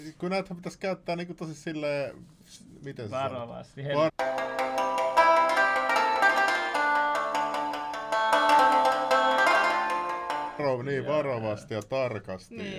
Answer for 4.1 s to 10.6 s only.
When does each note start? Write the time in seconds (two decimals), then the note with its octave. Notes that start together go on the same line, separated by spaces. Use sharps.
4.19 C3
4.38 A#3
4.59 C3
4.78 G3
4.98 C3
5.17 G3 E4
5.36 C3
5.49 F4
5.56 C3 G4
5.76 C3
5.89 A#4
5.96 A#3 A4
6.16 C3
6.22 G4
6.29 F4
6.36 A#3 G4
6.48 F4
6.55 A#3
6.74 D3 D4
6.95 D3
7.15 A3
7.35 D3
7.54 D3
7.73 D3
7.94 A3
8.12 A3
8.32 A3 D4
8.49 D3 D4
8.59 C4
8.72 D3
8.85 C4
8.92 D3
9.11 A3 C4
9.31 D3
9.38 G4
9.47 F4
9.51 A3 G4
9.64 F4
9.70 D3
9.90 F3
10.09 A#3
10.30 D3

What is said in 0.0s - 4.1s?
kun näitä pitäisi käyttää niin kuin tosi silleen, miten se Varovasti, sanotaan?